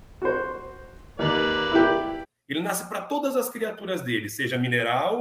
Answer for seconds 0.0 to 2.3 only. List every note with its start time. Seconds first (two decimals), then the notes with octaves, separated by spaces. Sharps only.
0.22 F#4 C5
1.19 D#2 A#3 B4 D5
1.71 E4 G4